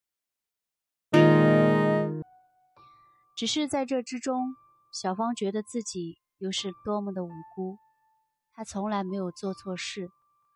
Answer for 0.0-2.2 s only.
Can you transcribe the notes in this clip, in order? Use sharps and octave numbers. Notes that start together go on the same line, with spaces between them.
A#2 D#3 G#3 D#4 F4 A#4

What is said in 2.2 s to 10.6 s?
只是在这之中，小芳觉得自己又是多么的无辜。她从来没有做错事。